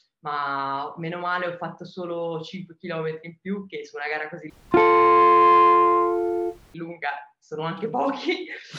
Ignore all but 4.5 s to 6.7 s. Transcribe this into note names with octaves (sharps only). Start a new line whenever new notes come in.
F4 A4 C6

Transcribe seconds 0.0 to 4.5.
ma meno male ho fatto solo 5 km in più, che su una gara così